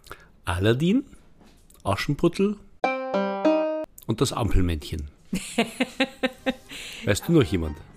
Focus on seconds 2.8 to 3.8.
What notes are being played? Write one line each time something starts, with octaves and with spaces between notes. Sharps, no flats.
C4 G5
G3
D#4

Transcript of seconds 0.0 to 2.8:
Aladdin, Aschenputtel